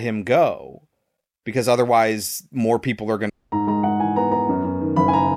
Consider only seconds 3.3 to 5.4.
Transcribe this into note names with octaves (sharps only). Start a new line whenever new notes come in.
G#2 A#5
G#3 A#5
G#2 F#5
E3 G#5
B3 A#5
B3 A#5
F#2
F#2
D#3
F#1 B5
G#5
A#5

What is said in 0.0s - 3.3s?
him go because otherwise more people are going